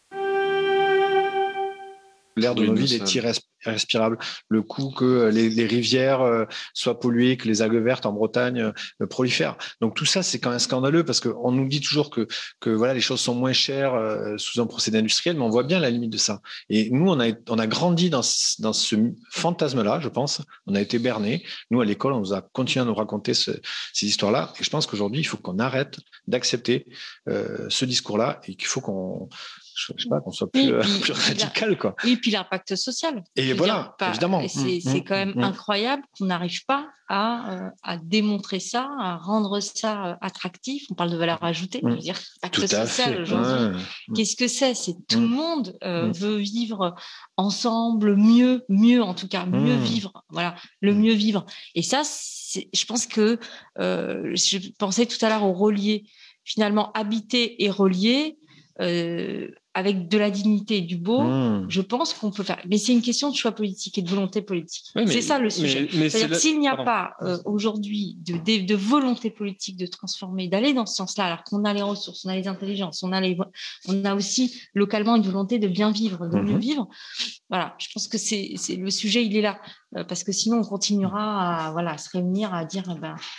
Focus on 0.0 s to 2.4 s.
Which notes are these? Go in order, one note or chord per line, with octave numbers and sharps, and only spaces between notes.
G4 G5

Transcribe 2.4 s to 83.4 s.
l'air de nos villes est irrespirable, le coût que les, rivières euh, soient polluées, que les algues vertes en Bretagne euh, prolifèrent. Donc tout ça, c'est quand même scandaleux parce qu'on nous dit toujours que, que voilà, les choses sont moins chères sous un procédé industriel, mais on voit bien la limite de ça. Et nous, on a, on a grandi dans, dans ce fantasme-là, je pense. On a été bernés. Nous, à l'école, on nous a continué à nous raconter ce, ces histoires-là. Et je pense qu'aujourd'hui, il faut qu'on arrête d'accepter euh, ce discours-là et qu'il faut qu'on je sais pas, qu'on soit plus, euh, plus radical, quoi. Oui, puis l'impact social. Et voilà, évidemment. C'est mmh, quand même mmh. incroyable qu'on n'arrive pas à, euh, à démontrer ça, à rendre ça euh, attractif. On parle de valeur ajoutée, mmh. je veux dire, impact social aujourd'hui. Qu'est-ce que c'est? C'est tout le monde veut vivre ensemble mieux, mieux en tout cas, mieux vivre. Voilà, le mieux vivre. Et ça, je pense que je pensais tout à l'heure au relier. Finalement, habiter et relier, euh, avec de la dignité et du beau, hmm. je pense qu'on peut faire. Mais c'est une question de choix politique et de volonté politique. c'est ça le sujet. C'est-à-dire s'il n'y a pas euh, aujourd'hui de, de, volonté politique de transformer, d'aller dans ce sens-là, alors qu'on a les ressources, on a les intelligences, on a les, on a aussi localement une volonté de bien vivre, de mieux mhm. vivre. Voilà, je pense que c'est le sujet, il est là, euh, parce que sinon on continuera à voilà se réunir à dire eh ben